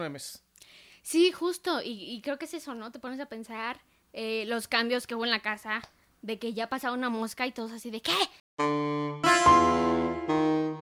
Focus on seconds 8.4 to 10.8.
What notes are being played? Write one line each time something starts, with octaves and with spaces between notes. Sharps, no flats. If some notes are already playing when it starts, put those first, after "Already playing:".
D3
E4 F4
E2 C6
D#3